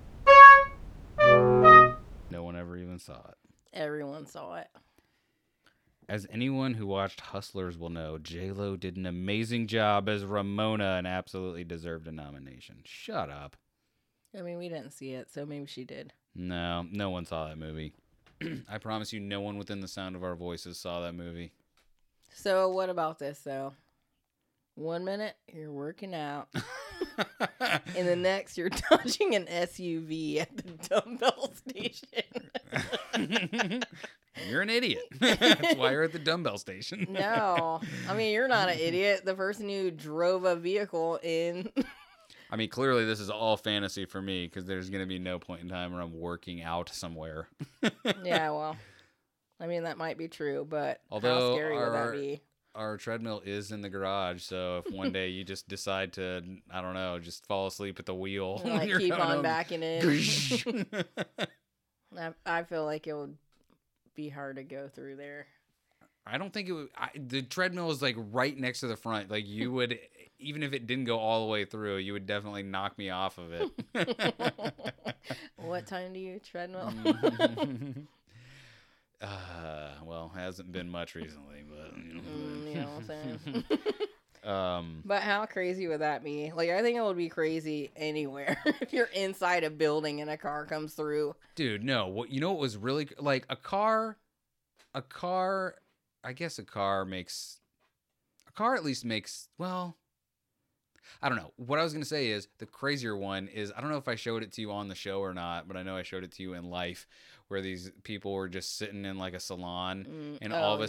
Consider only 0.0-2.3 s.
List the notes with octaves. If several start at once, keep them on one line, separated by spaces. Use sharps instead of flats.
C#5
B2 G#3 D5
D#5